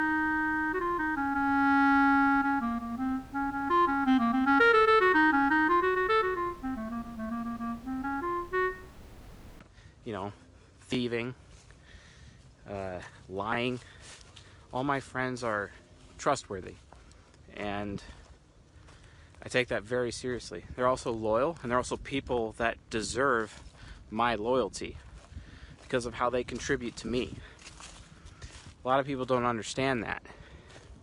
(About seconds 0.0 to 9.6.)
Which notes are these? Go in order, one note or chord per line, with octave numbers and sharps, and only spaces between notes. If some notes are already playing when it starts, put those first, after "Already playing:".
Already playing: D#4
F#4
F4
D#4
C#4
C#4
C#4
A#3
A#3
C4
C#4
C#4
F4
C#4
C4
A#3
C4
C#4
A#4
A4
A4
F#4
D#4
C#4
D#4
F4
F#4
F#4
A4
F#4
F4
C4
A3
A#3
A#3
A3
A#3
A#3
A#3
C4
C#4
F4
F#4